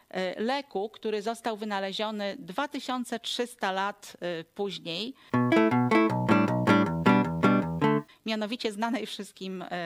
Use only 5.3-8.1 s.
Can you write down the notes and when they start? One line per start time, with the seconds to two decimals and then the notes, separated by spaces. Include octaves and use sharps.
5.34 B2
5.52 A3 E4
5.71 B2
5.91 A3 E4
6.10 B1
6.29 A2 G3 D4
6.48 B1
6.67 A2 G3 D4
6.86 E2
7.06 B2 G3 D4
7.24 E2
7.43 B2 G3 D4
7.62 E2
7.82 D3 A3